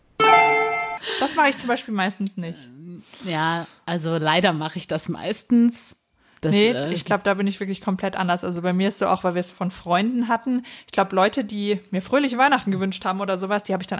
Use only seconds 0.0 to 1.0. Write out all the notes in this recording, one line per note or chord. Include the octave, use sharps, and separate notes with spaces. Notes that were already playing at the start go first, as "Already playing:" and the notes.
A4 F5 G5 A5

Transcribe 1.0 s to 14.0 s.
Das mache ich zum Beispiel meistens nicht. Ja, also leider mache ich das meistens. Das, nee, äh, ich glaube, da bin ich wirklich komplett anders. Also bei mir ist so auch, weil wir es von Freunden hatten. Ich glaube, Leute, die mir fröhliche Weihnachten gewünscht haben oder sowas, die habe ich dann